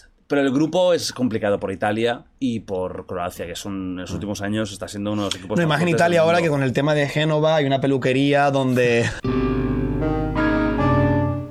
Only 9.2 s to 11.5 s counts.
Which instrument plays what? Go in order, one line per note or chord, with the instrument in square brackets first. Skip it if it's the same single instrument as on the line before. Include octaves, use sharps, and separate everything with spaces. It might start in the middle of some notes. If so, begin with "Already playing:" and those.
[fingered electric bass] G#1 B2 C4 [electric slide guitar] D3 G4
[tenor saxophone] D#3
[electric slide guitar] A#3 C#4 G#4 [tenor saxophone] D#4 [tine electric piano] B5 F6 G#6
[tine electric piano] F#2 C3 G#5 [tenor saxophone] D4